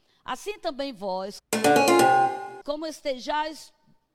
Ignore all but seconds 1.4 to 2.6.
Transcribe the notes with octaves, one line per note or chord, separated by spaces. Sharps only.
A3
D3
C#4
F4
C3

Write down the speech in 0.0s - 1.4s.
Assim também vós,